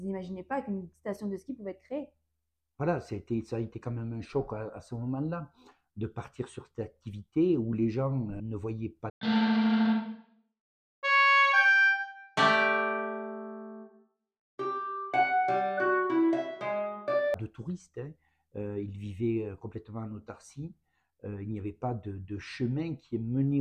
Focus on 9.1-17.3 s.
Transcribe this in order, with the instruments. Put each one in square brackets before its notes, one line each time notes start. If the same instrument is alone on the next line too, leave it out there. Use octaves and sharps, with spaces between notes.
[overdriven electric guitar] A3 A#3
[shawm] C#5
G5
[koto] A3 G4 D5
[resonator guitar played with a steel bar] G4
F#5
G3
F#4
E4
E5
G#3
D5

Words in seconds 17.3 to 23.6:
de touristes, hein. euh, ils vivaient euh, complètement en autarcie. il n'y avait pas de, chemin qui est mené